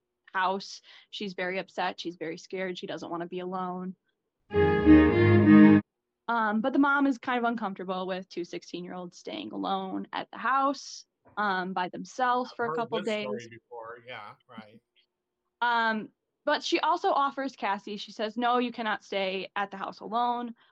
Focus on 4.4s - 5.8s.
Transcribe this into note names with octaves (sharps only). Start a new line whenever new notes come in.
F2 D#3 G#3 G#4
D#2 D#3 A#3 D#4
G#2 D#3 G#3 F4
G#2 D#3 G#3 D#4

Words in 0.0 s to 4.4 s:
house? She's very upset. She's very scared. She doesn't want to be alone.